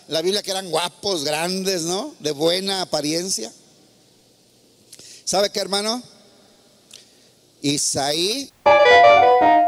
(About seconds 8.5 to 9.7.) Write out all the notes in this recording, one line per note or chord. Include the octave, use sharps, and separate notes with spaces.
D5 G#5
D5
B4
F5
D5
F5
F#5
B4
D#4 F5